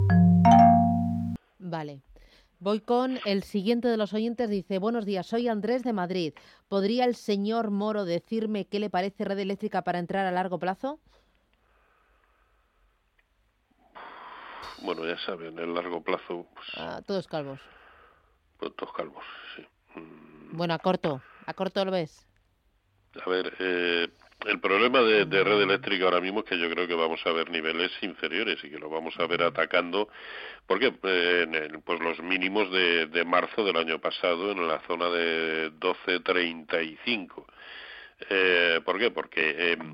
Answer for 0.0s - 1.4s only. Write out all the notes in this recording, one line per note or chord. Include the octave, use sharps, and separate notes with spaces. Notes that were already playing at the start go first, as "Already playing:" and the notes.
Already playing: G2
F3
A#3 F5
G5
F5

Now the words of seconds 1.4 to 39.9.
Vale. Voy con el siguiente de los oyentes. Dice, buenos días, soy Andrés de Madrid. ¿Podría el señor Moro decirme qué le parece red eléctrica para entrar a largo plazo? Bueno, ya saben, el largo plazo, pues, Ah, todos calvos. puntos calvos, sí. Mm, Bueno, a corto. ¿A corto lo ves? A ver, eh, el problema de, de red eléctrica ahora mismo es que yo creo que vamos a ver niveles inferiores y que lo vamos a ver atacando, porque eh, en el- pues los mínimos de, de marzo del año pasado en la zona de 12.35. Eh, ¿Por qué? Porque eh,